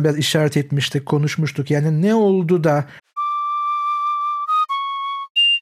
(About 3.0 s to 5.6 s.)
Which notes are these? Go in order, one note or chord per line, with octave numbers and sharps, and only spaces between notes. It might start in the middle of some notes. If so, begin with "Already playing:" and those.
D6
D#6
C#6
F7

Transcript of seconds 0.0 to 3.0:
biraz işaret etmiştik, konuşmuştuk. Yani ne oldu da